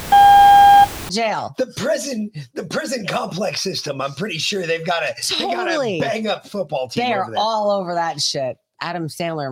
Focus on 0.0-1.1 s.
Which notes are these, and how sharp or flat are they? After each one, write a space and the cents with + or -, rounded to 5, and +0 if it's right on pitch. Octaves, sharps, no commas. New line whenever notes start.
G5 +45